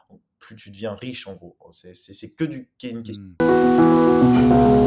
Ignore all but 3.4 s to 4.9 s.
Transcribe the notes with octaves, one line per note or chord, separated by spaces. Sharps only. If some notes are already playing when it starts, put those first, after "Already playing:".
Already playing: E3 B3 B4
F#4
B3
E3
B4
F#4
B2
C#2
C#2
G#3